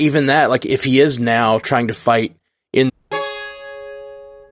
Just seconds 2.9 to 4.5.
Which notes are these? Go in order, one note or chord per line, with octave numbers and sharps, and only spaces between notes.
G#4 C#5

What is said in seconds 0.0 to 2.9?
even that, like if he is now trying to fight in